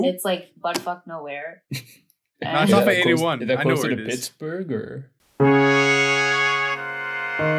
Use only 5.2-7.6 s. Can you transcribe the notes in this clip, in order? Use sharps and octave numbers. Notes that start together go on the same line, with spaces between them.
C#3 C#4 G#4 C#5 F#5
A#3 F4 C5 F#5
D#3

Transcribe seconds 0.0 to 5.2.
It's like buttfuck nowhere. No, And it's Is off of 81. Is that I know closer where to. Pittsburgh or?